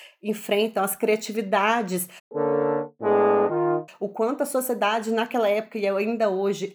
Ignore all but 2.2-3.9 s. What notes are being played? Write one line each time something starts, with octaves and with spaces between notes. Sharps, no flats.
D3 A#3 C#4 A4
A2 G#3 B3 D4 G#4
D#3 F4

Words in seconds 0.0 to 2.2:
enfrentam as criatividades,